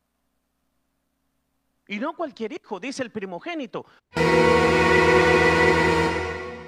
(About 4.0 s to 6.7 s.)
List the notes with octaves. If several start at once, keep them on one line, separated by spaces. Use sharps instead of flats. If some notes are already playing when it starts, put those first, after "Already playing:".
E2 E3 A#3 F#4 A#4 B4